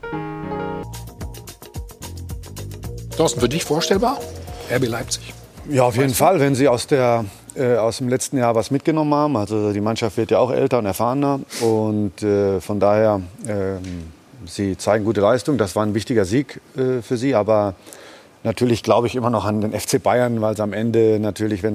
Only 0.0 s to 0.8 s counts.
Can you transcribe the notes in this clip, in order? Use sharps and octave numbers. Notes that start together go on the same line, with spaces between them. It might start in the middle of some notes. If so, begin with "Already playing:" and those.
A#4
D#3 G#4
F#2
G#4
A#4